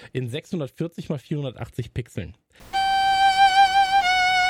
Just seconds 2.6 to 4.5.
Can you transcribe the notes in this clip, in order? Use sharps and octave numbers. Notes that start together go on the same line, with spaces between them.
G5
F#5